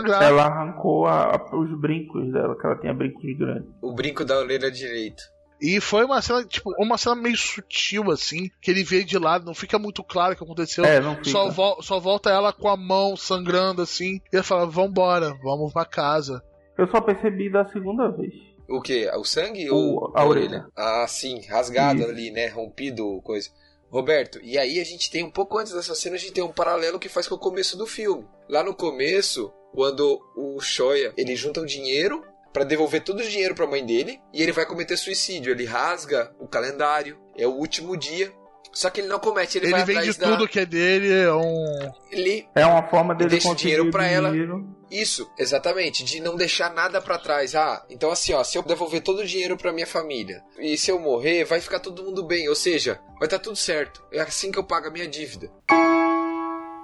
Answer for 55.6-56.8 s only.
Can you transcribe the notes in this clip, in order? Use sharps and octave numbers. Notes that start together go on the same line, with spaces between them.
E4 G#5 C#6 C#7